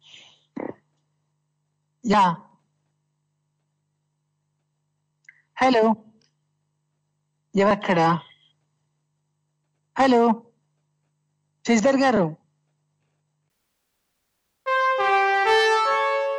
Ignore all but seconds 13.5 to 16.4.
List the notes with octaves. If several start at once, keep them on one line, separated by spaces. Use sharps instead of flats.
C5
G4
A4
C#5